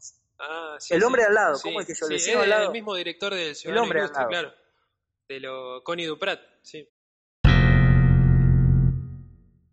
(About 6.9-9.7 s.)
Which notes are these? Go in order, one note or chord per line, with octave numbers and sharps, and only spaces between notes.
F1 E2 A#2